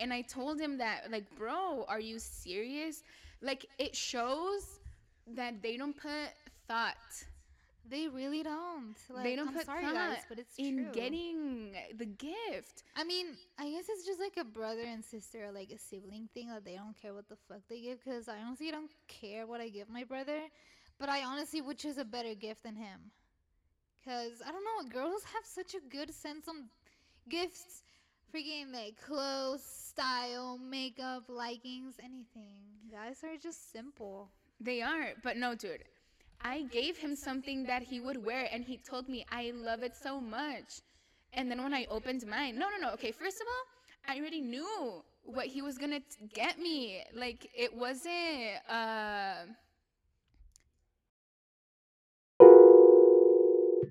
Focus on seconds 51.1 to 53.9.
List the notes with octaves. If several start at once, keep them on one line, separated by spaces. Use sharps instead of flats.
F4 F#4 G#4 A#4 B4